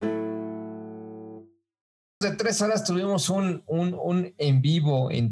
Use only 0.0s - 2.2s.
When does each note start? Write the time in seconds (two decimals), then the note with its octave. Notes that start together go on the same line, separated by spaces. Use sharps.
0.01 A2 F#3 A3 E4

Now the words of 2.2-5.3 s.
de tres horas tuvimos un, un, un en vivo en